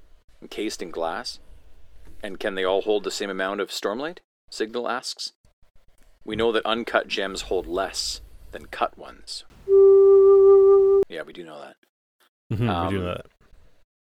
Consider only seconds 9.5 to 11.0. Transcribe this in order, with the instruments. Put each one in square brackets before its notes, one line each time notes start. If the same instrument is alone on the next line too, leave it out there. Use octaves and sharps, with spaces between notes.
[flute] G4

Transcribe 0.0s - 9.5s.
encased in glass. And can they all hold the same amount of stormlight? Sigzil asks. We know that uncut gems hold less than cut ones.